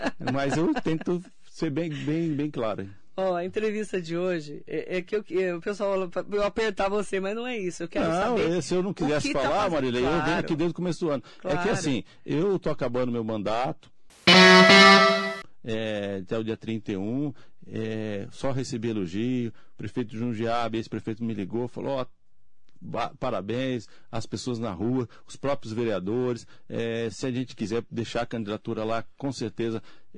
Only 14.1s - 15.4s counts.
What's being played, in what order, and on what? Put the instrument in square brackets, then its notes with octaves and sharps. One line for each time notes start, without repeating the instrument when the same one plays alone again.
[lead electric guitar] F3
[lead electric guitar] F#3 [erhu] E5
[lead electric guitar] G3